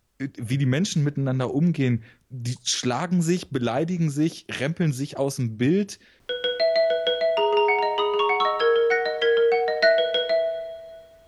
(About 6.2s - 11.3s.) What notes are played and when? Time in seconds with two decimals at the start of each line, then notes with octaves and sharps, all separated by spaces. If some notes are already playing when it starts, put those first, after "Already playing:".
6.29 B4
6.44 B4
6.60 E5
6.76 E5
6.90 B4
7.07 B4
7.21 E5
7.37 G#4 A#5
7.53 G#4 A#5
7.68 F#5
7.79 D#5 A#5
7.98 G#4 B5 D#6
8.14 G#4
8.19 A#5 C#6
8.29 F#5
8.40 D#5 C#6 E6
8.59 A#4 E6 G#6
8.76 A#4
8.90 F#5 F#6 A#6
9.06 D#5
9.22 A#4 G#6 B6
9.37 A#4
9.52 F#5
9.68 D#5
9.82 E5 F#6 A#6
9.98 B4
10.14 B4
10.29 E5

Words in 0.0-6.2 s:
wie die Menschen miteinander umgehen. Die schlagen sich, beleidigen sich, rempeln sich aus dem Bild,